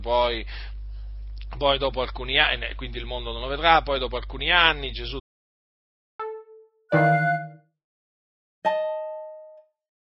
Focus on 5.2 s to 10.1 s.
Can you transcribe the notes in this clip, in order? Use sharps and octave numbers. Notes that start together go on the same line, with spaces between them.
A4
D#3 E3 D5 F5 F#6
D#5 A5